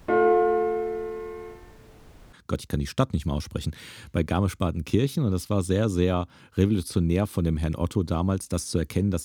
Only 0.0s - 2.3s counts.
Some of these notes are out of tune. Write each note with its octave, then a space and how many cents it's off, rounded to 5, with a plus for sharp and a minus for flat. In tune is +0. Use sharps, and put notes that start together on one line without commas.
A3 +0 F4 +35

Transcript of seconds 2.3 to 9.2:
Gott, ich kann die Stadt nicht mal aussprechen. Bei Garmisch-Partenkirchen. Und das war sehr, sehr revolutionär von dem Herrn Otto damals, das zu erkennen, dass